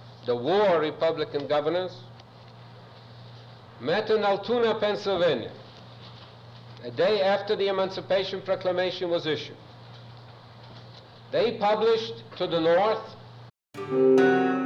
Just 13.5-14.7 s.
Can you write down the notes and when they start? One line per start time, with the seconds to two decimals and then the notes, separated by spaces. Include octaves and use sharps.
13.74 D3 G4
13.91 C4 A#4
14.18 D#3 F#3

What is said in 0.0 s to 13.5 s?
the war Republican governors met in Altoona, Pennsylvania, a day after the Emancipation Proclamation was issued. They published to the North